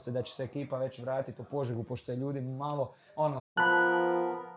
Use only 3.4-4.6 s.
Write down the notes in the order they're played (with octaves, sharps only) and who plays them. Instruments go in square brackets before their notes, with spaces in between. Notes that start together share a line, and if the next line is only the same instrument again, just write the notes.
[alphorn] F3 [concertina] B3 A#4 [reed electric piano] A5 B5 [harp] F#6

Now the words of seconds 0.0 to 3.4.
se da će se ekipa već vratiti u Požegu, pošto je ljudi malo ono